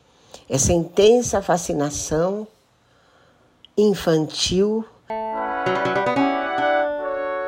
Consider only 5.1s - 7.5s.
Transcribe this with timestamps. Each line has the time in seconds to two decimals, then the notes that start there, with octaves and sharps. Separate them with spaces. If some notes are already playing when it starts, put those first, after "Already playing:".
Already playing: A3
5.33 C#4 E4 B4 F#5
5.66 F#3
5.75 G3
5.85 F#3
5.96 G3
6.06 B3
6.16 C#4 E4 G4 D5 F#5
6.58 D4
6.99 F#4 A4 C#5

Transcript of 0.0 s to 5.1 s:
Essa intensa fascinação infantil